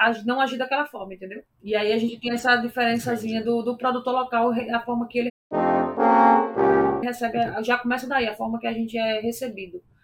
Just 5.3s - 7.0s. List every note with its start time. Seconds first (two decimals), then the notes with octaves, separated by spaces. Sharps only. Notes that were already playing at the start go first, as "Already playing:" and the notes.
5.53 F2 C3 A3 C4 D4 D#4
5.97 A#3 C4 C#4 F#4 G#4 A4
6.55 C#2 A#2 C#4 G4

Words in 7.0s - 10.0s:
recebe, já começa daí, a forma que a gente é recebido.